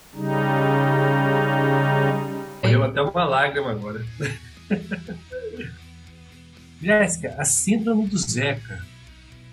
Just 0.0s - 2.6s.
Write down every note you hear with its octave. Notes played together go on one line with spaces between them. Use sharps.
C#3 G3 D#4